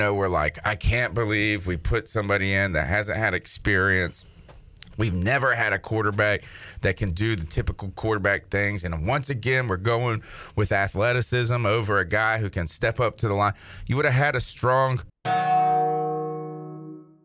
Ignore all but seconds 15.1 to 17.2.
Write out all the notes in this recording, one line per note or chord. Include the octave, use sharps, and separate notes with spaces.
D#3 F#3